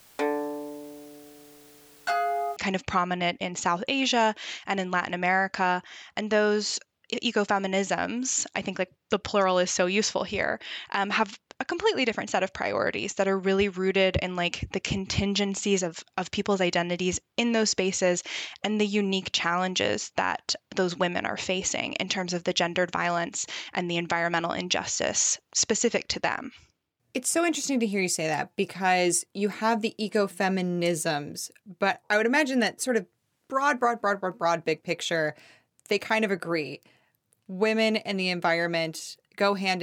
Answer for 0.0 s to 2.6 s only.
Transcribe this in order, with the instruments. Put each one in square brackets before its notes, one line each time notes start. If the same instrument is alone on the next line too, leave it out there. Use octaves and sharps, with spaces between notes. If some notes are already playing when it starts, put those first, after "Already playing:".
[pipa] D3
[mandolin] G#4 F5 F#6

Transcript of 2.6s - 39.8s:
kind of prominent in South Asia and in Latin America. And those ecofeminisms, I think like the plural is so useful here, um, have a completely different set of priorities that are really rooted in like the contingencies of, of people's identities in those spaces and the unique challenges that those women are facing in terms of the gendered violence and the environmental injustice specific to them. It's so interesting to hear you say that because you have the ecofeminisms, but I would imagine that sort of broad, broad, broad, broad, broad, big picture, they kind of agree. Women and the environment go hand